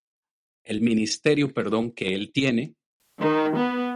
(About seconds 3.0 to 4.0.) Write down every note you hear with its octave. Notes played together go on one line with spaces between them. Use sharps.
D#3
B3